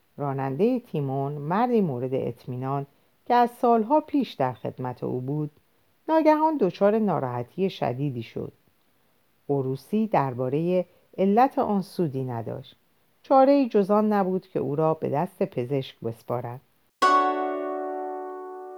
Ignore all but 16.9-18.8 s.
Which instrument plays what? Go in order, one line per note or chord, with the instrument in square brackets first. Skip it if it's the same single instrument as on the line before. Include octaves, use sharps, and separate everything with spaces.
[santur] D4 F#4 A4 [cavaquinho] C#5 E5 F#5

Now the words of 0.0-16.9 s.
راننده تیمون مردی مورد اطمینان که از سالها پیش در خدمت او بود ناگهان دچار ناراحتی شدیدی شد. قروسی درباره علت آن سودی نداشت. چاره جزان نبود که او را به دست پزشک بسپارد